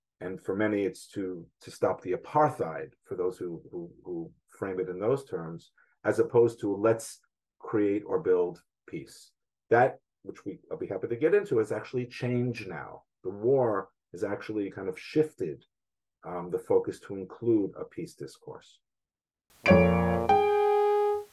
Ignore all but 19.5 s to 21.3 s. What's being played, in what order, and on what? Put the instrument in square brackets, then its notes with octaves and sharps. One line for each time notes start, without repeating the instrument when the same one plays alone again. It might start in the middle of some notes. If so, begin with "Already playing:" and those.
[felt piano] F2 C#5 D7 [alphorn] A#2
[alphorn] G#4 [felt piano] G5